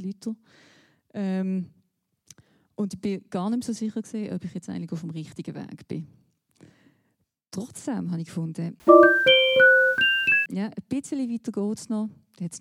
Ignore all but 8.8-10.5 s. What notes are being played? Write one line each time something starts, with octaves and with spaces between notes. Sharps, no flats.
E4 F4 D5 D#5 D6
G6
C5 D7 G7
C5 F#6
G6 F7
G#6 E7